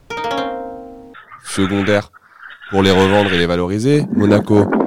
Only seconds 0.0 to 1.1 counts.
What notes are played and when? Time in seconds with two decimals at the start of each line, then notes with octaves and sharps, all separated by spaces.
0.10 A#4
0.17 D#4
0.24 A#3
0.31 C#4
0.37 C4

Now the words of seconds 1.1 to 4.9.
secondaires pour les revendre et les valoriser. Monaco